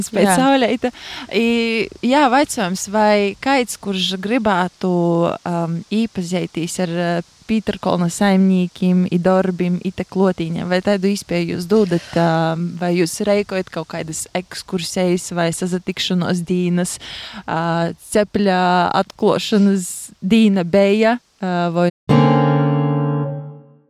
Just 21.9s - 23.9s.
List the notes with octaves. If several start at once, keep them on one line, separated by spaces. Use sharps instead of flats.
D3 A#3 C4 C#4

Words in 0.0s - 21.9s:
spēc saulīte. Jā, vaicājums, vai kaits, kurš gribētu um, īpazētīs ar Pīterkolna saimniekiem, i darbim, i te klotīņiem, vai tādu izpēju jūs dodat, vai jūs reikojat kaut kādas ekskursijas vai sazatikšanos dīnas, cepļa atklošanas dīna beja, vai